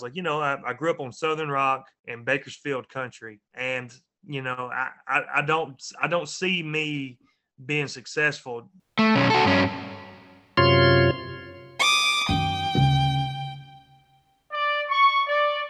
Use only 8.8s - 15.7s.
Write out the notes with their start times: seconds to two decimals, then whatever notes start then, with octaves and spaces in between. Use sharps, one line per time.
8.99 A3
9.15 B1 C#4
9.30 F#4 A4
9.45 G2 C#4
10.57 F#2 C3 F4 C#5 C6
11.80 D6 D#6
12.29 F#2 D#3 G5
12.75 D2 C#3
14.52 D5
14.89 C#6
15.27 D5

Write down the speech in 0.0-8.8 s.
like, you know, I, I grew up on Southern rock and Bakersfield country. And you know, I, I, I don't I don't see me being successful